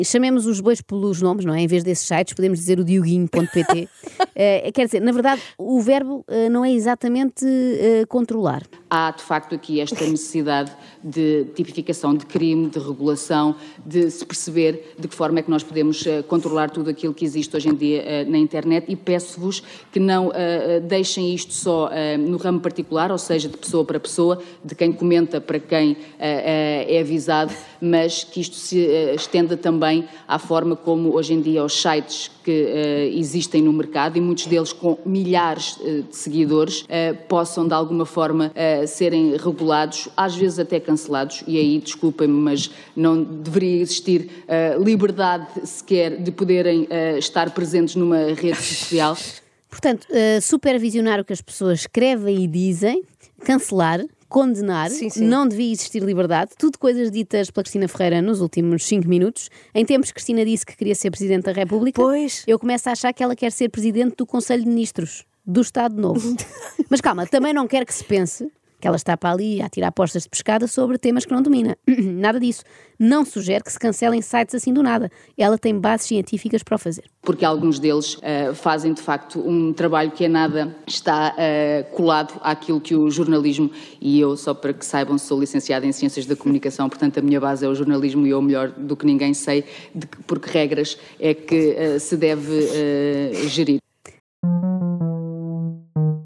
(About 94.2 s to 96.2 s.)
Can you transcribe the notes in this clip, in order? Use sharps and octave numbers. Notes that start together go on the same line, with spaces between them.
F3
F#3
F3
E3
D#3